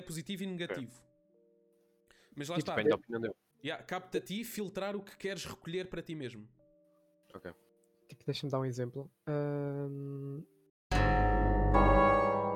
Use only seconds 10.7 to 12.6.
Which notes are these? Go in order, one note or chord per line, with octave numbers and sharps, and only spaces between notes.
G1 G#2 F#3
D#3 E3 G3 C#5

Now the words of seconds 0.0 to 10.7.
positivo e negativo. Mas lá está. Depende da opinião dele. Yeah, Capta a ti filtrar o que queres recolher para ti mesmo. Ok. Tipo, deixa-me dar um exemplo. Ahm,